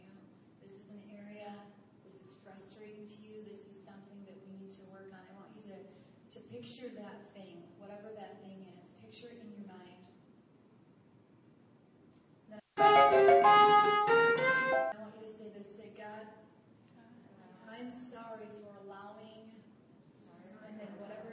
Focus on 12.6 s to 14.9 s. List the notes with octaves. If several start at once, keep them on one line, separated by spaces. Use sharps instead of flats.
G#4 E5 G5
C#5 F5
G4 C5 E5
C#5 F5
G#4 G#5 C6
A#4
C5
E5 G5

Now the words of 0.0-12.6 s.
you, this is an area, this is frustrating to you, this is something that we need to work on. I want you to, to picture that thing, whatever that thing is, picture it in your mind. Then